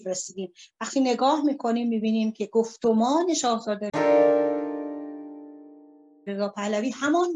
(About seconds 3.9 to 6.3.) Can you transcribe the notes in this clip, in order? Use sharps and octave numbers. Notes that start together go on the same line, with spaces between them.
D4 D#4 F4 G4 A4 A#4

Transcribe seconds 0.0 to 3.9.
رسیدیم. وقتی نگاه می‌کنیم می‌بینیم که گفتمان شاهزاده